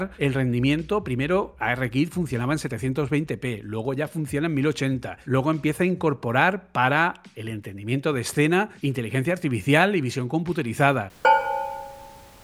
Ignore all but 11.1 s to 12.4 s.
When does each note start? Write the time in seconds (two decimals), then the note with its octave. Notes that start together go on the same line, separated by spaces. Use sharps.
11.25 C5 C#5 G#5 A5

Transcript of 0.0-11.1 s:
el rendimiento, primero ARKit funcionaba en 720p, luego ya funciona en 1080, luego empieza a incorporar para el entendimiento de escena inteligencia artificial y visión computerizada.